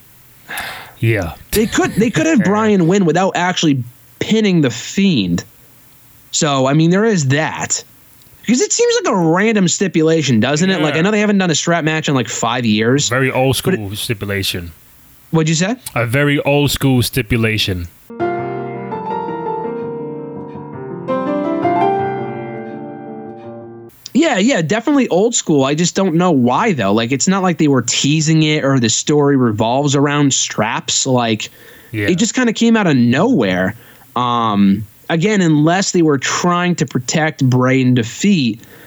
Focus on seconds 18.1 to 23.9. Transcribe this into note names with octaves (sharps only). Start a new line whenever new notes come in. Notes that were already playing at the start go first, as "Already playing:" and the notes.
Already playing: A#3
C2 F4 F5
C3
A#3
G3
F2 A4 A5
A5
F2 A#4 A#5
E3 A#4 A#5
E3 A4 A5
A#3 C4 A#4
D2
D3
C4
D2
D2
C3
F3
G3 C4 C5
G3 D4 D5
G3 E4 E5
C2 F4 F5
A5
A3 G4 G5
C2
A#2
A#2
A3
D3
A3
A3
A#2
A#2
A#2